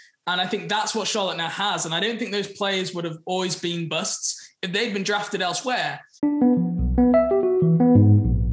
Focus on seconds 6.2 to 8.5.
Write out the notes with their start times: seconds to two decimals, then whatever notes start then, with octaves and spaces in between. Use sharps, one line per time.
6.23 D4
6.42 B3
6.57 F3
6.79 B1
6.98 B3
7.14 E5
7.31 G4
7.43 F#4
7.62 E3
7.80 B3
7.95 G#2
8.25 A#1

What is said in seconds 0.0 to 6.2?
And I think that's what Charlotte now has. And I don't think those players would have always been busts if they'd been drafted elsewhere.